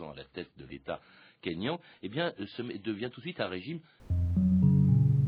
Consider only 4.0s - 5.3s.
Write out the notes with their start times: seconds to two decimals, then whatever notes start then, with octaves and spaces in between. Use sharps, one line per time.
4.10 F2
4.37 F#3
4.63 C#3
4.89 A#2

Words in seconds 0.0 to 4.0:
ans à la tête de l'État kenyan, eh bien, euh, devient tout de suite un régime